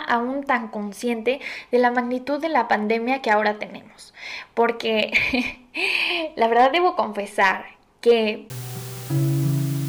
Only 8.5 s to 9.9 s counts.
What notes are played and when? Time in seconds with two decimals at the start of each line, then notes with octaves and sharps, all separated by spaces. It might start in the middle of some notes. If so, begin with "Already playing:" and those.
Already playing: B2 G4
8.75 G3
9.09 C#3 E4
9.43 E3 G3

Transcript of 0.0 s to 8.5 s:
aún tan consciente de la magnitud de la pandemia que ahora tenemos. Porque la verdad debo confesar que